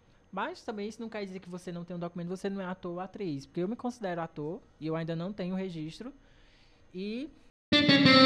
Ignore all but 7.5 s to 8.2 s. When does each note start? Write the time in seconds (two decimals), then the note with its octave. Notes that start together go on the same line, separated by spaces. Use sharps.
7.73 D4
7.89 C#4
8.06 C4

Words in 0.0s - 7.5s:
Mas também isso não quer dizer que você não tem um documento, você não é ator ou atriz. Porque eu me considero ator e eu ainda não tenho registro. E